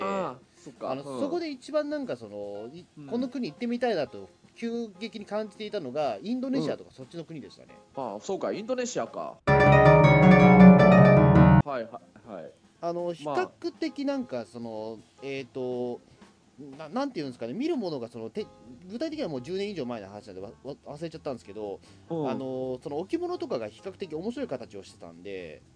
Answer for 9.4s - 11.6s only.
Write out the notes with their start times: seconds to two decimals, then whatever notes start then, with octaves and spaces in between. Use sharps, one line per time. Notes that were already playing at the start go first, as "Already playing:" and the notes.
9.47 C#2 D5
9.60 D5
9.66 C#2
9.72 D#5
9.85 D#3 D5
10.03 C#2 C#5
10.22 F#3 C#5
10.31 D5
10.39 C2 C#5
10.59 F#3 D5
10.78 A3 D5
10.92 D#5
10.97 C#3
11.05 D5
11.16 D#2
11.35 D#2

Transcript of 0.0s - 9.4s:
ああそっか。あのそこで一番なんかその、いうん。この国行ってみたいなと急激に感じていたのがインドネシアとかそっちの国でしたね。ああそうか。インドネシアか。